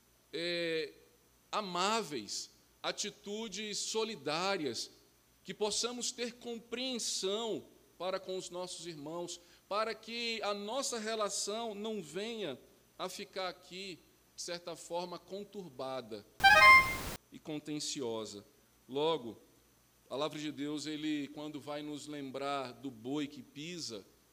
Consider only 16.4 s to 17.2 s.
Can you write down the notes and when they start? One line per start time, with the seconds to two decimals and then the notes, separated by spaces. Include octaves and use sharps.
16.44 G5
16.50 G#5
16.55 D#5
16.61 C6